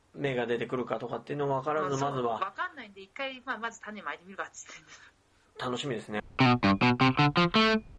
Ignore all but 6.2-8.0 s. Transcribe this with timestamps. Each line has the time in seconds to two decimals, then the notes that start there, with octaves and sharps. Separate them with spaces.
6.40 C3
6.46 B2
6.64 G2
6.82 B2
7.01 C3
7.19 D3
7.37 F3
7.55 A3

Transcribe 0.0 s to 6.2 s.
芽が出てくるかとかっていうのは分からず、まずは。分かんないんで一回、まあ、まず種まいてみるかっつって楽しみですね。